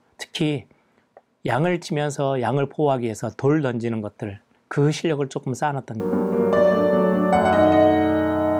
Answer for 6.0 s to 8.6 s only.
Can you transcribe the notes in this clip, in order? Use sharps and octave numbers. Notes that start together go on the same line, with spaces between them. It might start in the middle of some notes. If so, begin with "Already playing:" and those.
Already playing: G2 F#3 A#3
G2
F#3 A#3
F#3 D5
A3 D4
F#3
A3 D4
F#2 F#5
F#5
D#3 A3 D#5
D#5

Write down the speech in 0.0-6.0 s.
특히 양을 치면서 양을 보호하기 위해서 돌 던지는 것들 그 실력을 조금 쌓아놨던